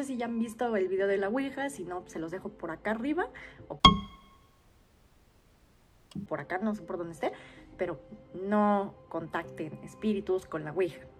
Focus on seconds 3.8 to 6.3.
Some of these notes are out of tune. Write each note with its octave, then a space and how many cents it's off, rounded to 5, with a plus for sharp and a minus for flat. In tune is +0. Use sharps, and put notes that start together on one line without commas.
C#6 -40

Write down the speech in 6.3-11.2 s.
por acá, no sé por dónde esté, pero no contacten espíritus con la Ouija.